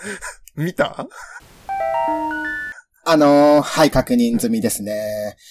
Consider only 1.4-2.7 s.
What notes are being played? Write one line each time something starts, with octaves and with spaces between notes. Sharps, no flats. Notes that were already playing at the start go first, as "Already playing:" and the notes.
G5
E5
A#5
D#4
F#6
A6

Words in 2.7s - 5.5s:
あのーはい、確認済みですね。